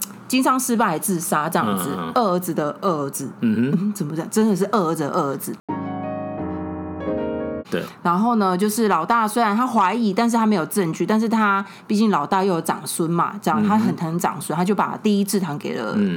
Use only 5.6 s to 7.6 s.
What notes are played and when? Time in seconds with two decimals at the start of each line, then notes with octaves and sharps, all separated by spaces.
5.69 G#2 D#3 F#3 C#4 A#5
5.85 F#5
6.03 D#5
6.38 F2 D#3 F#3
7.00 C#5
7.06 D#2 C#3 G#3 C4 D#4 C5
7.17 A#4
7.40 C#5